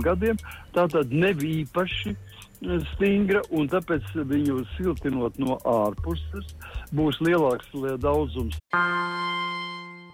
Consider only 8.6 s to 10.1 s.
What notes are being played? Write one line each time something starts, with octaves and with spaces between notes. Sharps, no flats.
F3 C6